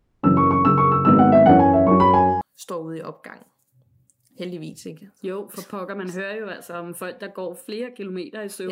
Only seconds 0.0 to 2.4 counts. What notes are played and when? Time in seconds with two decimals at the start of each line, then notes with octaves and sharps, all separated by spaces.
0.23 F#1 F#2 E3 C#4 E6
0.37 C#6
0.51 C#6
0.64 F#1 F#2 C#3 E6
0.78 C#6
0.92 E6
1.05 G#1 G#2 F#3 B3 E6
1.19 F#5
1.32 E5
1.46 F#2 E3 C#4 F#5
1.59 G#5
1.73 E5
1.86 F#2 F#3 C#4 C#6
2.00 B5
2.13 G#5